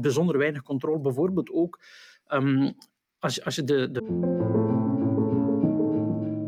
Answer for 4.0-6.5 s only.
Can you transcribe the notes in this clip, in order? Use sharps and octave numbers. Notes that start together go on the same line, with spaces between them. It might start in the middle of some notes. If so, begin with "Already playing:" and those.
Already playing: A3
F2
C4
A2
A3
C3
C#4
A2
A3
C#3
A3
D#3
A3
A2
D#3